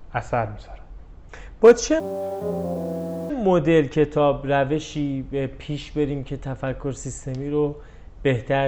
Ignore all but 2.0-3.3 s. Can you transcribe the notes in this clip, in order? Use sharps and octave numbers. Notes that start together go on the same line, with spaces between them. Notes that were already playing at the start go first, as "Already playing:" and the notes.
Already playing: F#2 G3
G3
F2 G#3
G3
F3
E3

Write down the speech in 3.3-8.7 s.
مدل کتاب روشی پیش بریم که تفکر سیستمی رو بهتر